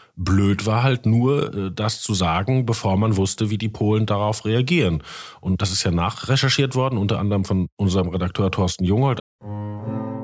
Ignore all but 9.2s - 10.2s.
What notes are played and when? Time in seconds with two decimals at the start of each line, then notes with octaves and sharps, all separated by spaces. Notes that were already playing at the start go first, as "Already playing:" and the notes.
9.43 G#2
9.83 A2 C3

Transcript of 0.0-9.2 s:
Blöd war halt nur, äh, das zu sagen, bevor man wusste, wie die Polen darauf reagieren. Und das ist ja nachrecherchiert worden, unter anderem von unserem Redakteur Thorsten Jungholt,